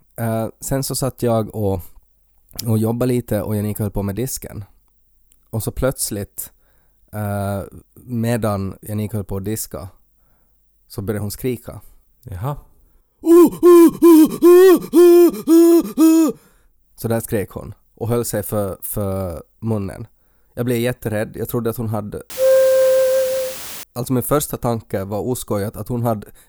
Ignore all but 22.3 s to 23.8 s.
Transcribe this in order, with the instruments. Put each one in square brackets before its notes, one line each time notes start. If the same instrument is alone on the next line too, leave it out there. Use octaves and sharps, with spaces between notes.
[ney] C5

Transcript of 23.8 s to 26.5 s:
Alltså min första tanke var oskojat att hon hade